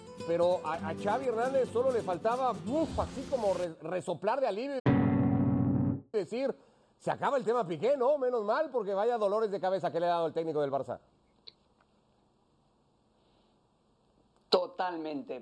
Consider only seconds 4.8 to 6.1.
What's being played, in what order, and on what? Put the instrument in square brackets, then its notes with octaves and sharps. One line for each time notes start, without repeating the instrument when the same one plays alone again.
[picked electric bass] B1 G2 A#2 C#3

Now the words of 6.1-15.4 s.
decir, se acaba el tema Piqué, ¿no? Menos mal, porque vaya dolores de cabeza que le ha dado el técnico del Barça. Totalmente.